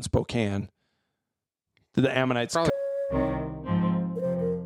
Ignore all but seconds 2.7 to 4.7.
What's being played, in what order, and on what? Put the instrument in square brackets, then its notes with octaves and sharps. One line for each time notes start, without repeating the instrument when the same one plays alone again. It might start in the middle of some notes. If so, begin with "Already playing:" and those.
Already playing: [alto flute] C#5
[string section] C2 C3 D#3
G#2 F3 C4
[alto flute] A#4
[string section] F2 C3 F3 [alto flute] C5
[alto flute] A#4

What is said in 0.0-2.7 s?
spokane did the ammonites Probably